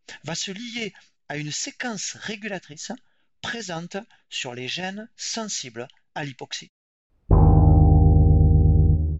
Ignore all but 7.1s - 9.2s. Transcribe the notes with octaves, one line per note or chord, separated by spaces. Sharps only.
G1 D#2